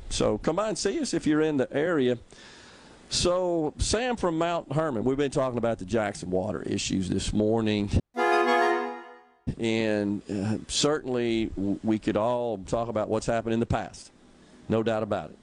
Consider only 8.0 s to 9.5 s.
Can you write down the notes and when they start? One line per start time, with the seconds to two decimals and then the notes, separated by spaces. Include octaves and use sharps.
8.16 B3 F4 G#4 F5
8.32 D#6
8.46 B3 F4 G#4 C#6
8.61 A#5